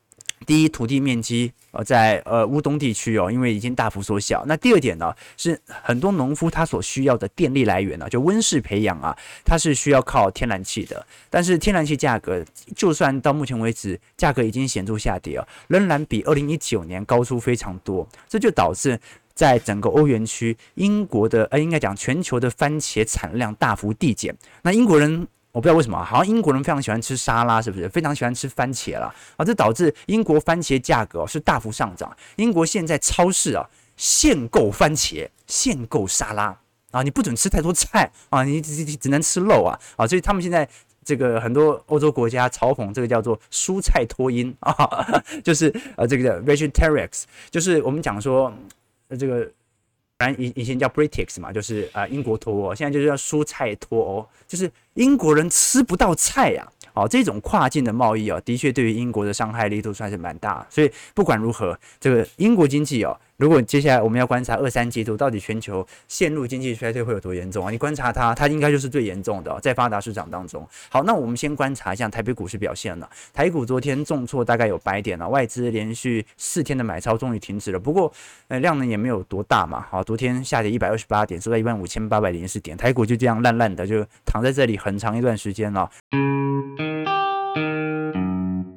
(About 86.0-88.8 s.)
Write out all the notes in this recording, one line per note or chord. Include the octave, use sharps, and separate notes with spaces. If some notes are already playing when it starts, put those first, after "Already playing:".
C#3
D#3
G4
D#3
F#2